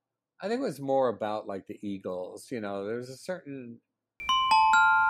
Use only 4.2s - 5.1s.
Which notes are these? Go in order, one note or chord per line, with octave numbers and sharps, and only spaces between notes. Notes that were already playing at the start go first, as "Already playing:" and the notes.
Already playing: D7
C6
A5
F6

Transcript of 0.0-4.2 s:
I think it was more about like the Eagles. You know, there's a certain,